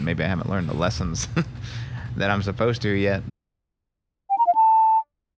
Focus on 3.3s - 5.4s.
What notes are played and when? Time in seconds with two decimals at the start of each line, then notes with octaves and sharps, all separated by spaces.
4.30 G5
4.38 A#5
4.47 F5
4.55 A5